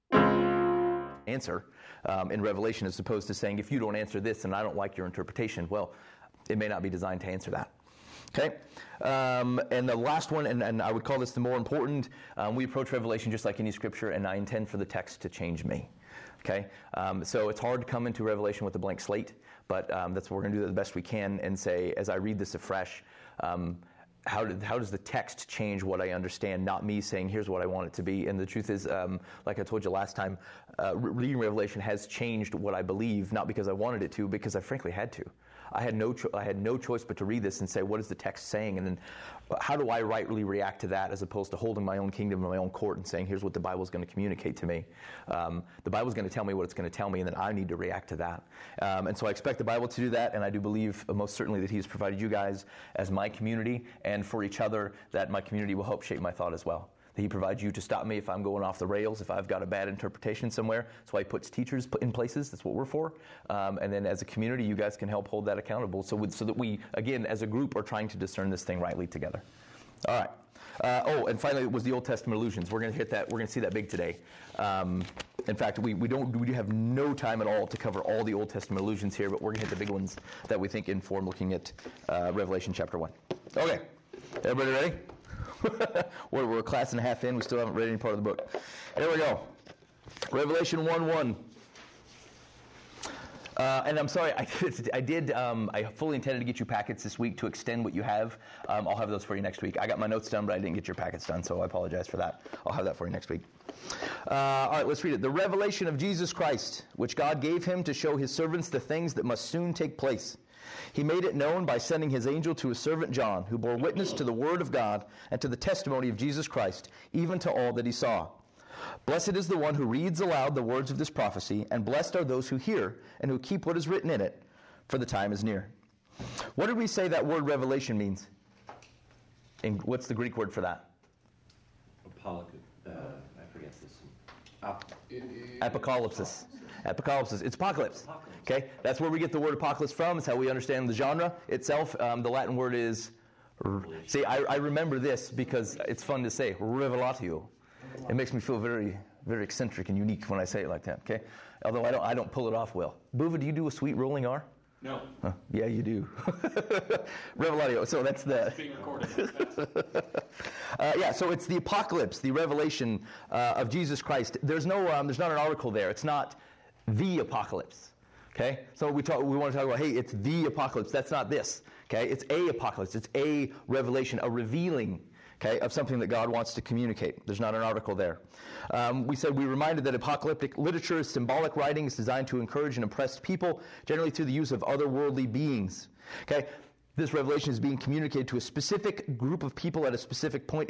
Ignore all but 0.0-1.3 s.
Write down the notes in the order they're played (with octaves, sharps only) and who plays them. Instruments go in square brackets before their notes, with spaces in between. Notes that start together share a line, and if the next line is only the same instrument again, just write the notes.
[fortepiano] C#2 G#3 C4 [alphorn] F4